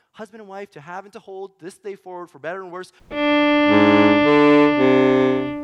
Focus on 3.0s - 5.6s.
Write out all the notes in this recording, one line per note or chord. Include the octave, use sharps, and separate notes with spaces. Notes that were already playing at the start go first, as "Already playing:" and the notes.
D4
G#2
D3
C3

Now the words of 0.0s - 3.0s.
husband and wife, to have and to hold this day forward, for better and worse,